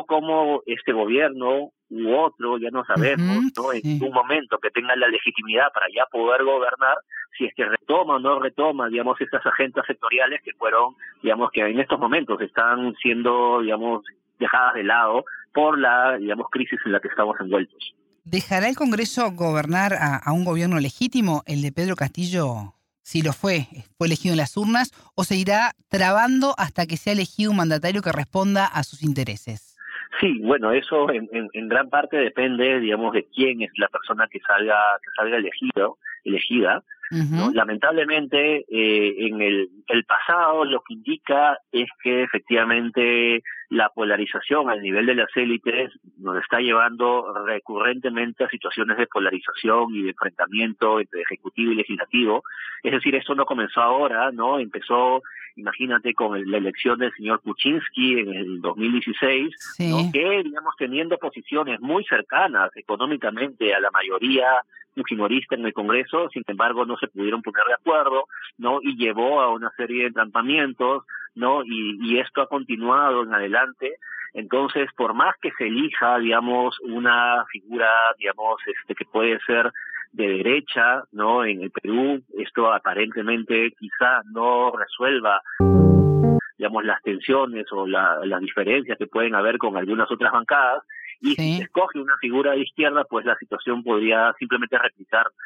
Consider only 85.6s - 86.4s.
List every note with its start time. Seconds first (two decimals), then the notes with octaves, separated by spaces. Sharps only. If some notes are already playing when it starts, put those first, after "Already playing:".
Already playing: F#2 G4
85.74 D#3 F#3
85.99 D3
86.23 A#3